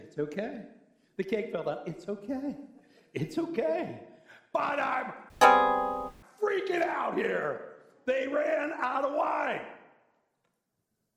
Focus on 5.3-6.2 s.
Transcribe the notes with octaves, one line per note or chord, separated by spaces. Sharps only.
G3 B3 C4 G#4